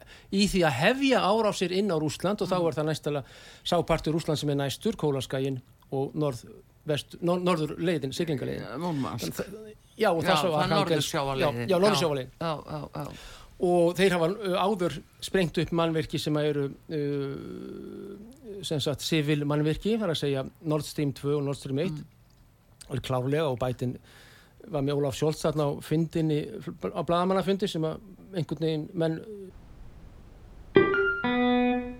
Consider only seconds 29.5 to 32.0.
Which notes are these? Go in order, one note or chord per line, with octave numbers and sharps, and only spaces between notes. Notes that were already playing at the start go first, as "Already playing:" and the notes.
G4
F6
B3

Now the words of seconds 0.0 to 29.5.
í því að hefja árásir inn á Rúsland og þá er það næstala sápartur Rúsland sem er næstur, Kólaskægin og norð, norður leiðin, siglingaleiðin. Já, og það, svo það var er Hangels- norðursjávarleiðin. Já, já, já. og þeir hafa áður sprengt upp mannverki sem að eru sem sagt civil mannverki, þar að segja Nord Stream 2 og Nord Stream 1 og er klárlega og bætin var með Ólaf Scholz þarna á fyndinni á bladamannafundi sem að einhvern veginn menn